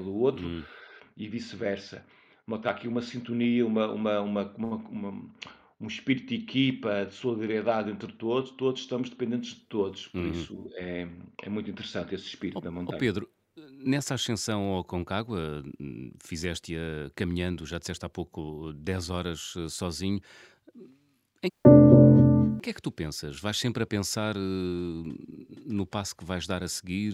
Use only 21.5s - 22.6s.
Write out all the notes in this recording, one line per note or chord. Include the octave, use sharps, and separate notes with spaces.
F1 D4
F1
F1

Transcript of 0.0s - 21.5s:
do outro hum. e vice-versa. Está aqui uma sintonia, uma, uma, uma, uma, um espírito de equipa, de solidariedade entre todos, todos estamos dependentes de todos. Por uhum. isso é, é muito interessante esse espírito oh, da montanha. Oh Pedro, nessa ascensão ao Concagua, fizeste-a caminhando, já disseste há pouco, 10 horas eh, sozinho. Em